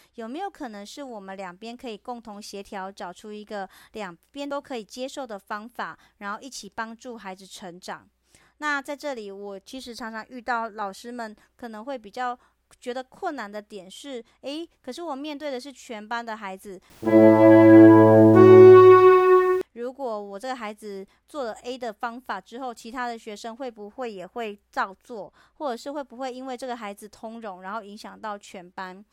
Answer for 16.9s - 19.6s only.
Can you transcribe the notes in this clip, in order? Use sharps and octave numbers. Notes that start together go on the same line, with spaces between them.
A2 E4
F#4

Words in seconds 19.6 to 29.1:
如果我这个孩子做了 A 的方法之后，其他的学生会不会也会照做，或者是会不会因为这个孩子通融，然后影响到全班？